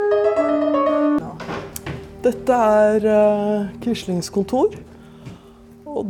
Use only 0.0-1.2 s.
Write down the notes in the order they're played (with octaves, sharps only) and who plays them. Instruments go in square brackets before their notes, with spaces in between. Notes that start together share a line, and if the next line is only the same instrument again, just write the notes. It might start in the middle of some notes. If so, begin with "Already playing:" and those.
Already playing: [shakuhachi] G#4
[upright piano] D#5
E5
[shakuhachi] D4 [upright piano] E5
[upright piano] D#5
D#5
C#5
[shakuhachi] D4 [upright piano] D#5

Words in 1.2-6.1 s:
nå? Dette er uh, Quislings kontor. Og